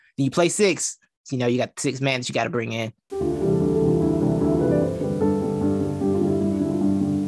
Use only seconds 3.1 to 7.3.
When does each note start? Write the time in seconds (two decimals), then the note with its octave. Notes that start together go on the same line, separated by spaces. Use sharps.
3.11 G4
3.20 D2 F4
3.31 D4
3.41 C3 E3 G3 G4
3.51 A4
3.60 D2
3.74 A4
3.81 C3 E3 G3
3.88 F4
4.01 D2 E4
4.21 C3 E3 G3 D4
4.41 D2 E4
4.51 F4
4.61 C3 E3 G3 B4
4.71 D5
4.81 G2 C5
5.01 D3 G3 B4
5.21 G2 A4
5.41 D3 G3
5.61 G2
5.81 D3 G3
6.01 G2 G4
6.14 F4
6.21 D3 G3
6.28 E4
6.41 G2 E4
6.51 D4
6.60 D3 E4
6.65 G3
6.70 F4
6.81 G2
7.01 D3 G3